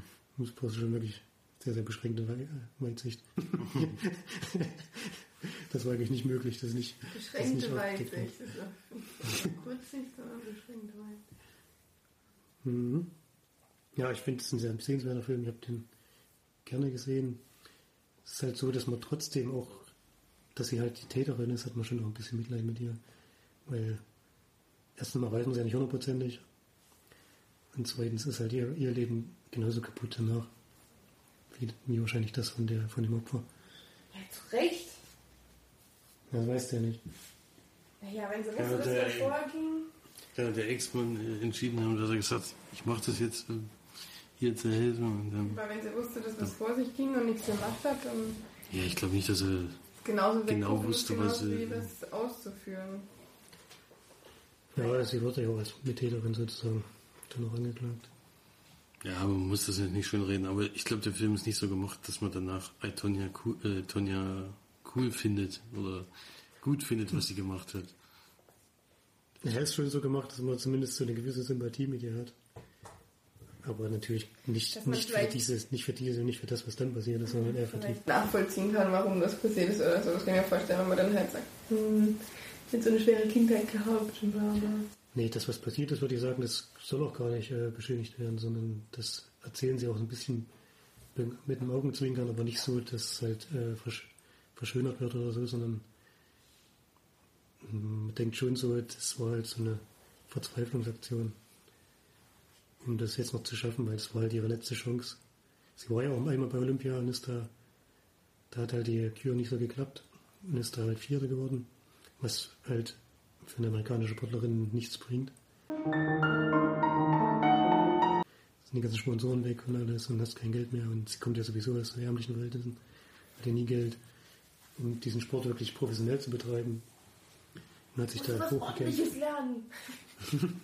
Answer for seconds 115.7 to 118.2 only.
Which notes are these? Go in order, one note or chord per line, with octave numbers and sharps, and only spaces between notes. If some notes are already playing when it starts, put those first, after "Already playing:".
Already playing: D#4
D#3
A6
D#3
F6
A3
D#4 C6
D#3
A#5
D#3
A5
A3
D#4 F#5
F3
A5
F3
A#5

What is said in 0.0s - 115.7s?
muss brauchst du schon wirklich sehr, sehr beschränkte äh, Weitsicht. das war eigentlich nicht möglich, das nicht, das Beschränkte nicht Weitsicht. Das ist Kurz nicht, sondern beschränkte Weitsicht. Mhm. Ja, ich finde es ein sehr sehenswerter Film. Ich habe den gerne gesehen. Es ist halt so, dass man trotzdem auch, dass sie halt die Täterin ist, hat man schon auch ein bisschen Mitleid mit ihr. Weil erstens mal weiß man sie ja nicht hundertprozentig. Und zweitens ist halt ihr, ihr Leben genauso kaputt danach. Wie, wahrscheinlich das von der von dem Opfer. Ja, zu Recht. Das weiß der nicht. Naja, wenn sie Ja, wusste, dass der- das vorging. Ja, der Ex-Mann äh, entschieden haben, dass er gesagt hat, ich mache das jetzt, äh, hier zu helfen. Und dann, Aber wenn sie wusste, dass das vor sich ging und nichts gemacht hat, dann ja, ich glaube nicht, dass er genauso Genau wusste, genauso was sie- wie das auszuführen. Ja, sie wurde ja auch als Mittäterin sozusagen dann noch angeklagt. Ja, aber man muss das jetzt nicht schön reden. Aber ich glaube, der Film ist nicht so gemacht, dass man danach äh, Tonja, cool, äh, Tonja cool findet oder gut findet, was sie gemacht hat. Er ist schon so gemacht, dass man zumindest so eine gewisse Sympathie mit ihr hat. Aber natürlich nicht, nicht für dieses, nicht für diese, nicht für das, was dann passiert ist, sondern eher für die. Nachvollziehen kann, warum das passiert ist oder so. Das kann ich mir vorstellen, wenn man dann halt sagt, hm, ich hab so eine schwere Kindheit gehabt und bla bla. Nee, das, was passiert ist, würde ich sagen, das soll auch gar nicht äh, beschönigt werden, sondern das erzählen sie auch ein bisschen mit dem Augenzwinkern, aber nicht so, dass es halt äh, versch verschönert wird oder so, sondern man denkt schon so, das war halt so eine Verzweiflungsaktion, um das jetzt noch zu schaffen, weil es war halt ihre letzte Chance. Sie war ja auch einmal bei Olympia und ist da, da hat halt die Kür nicht so geklappt und ist da halt Vierte geworden, was halt für eine amerikanische Sportlerin nichts bringt.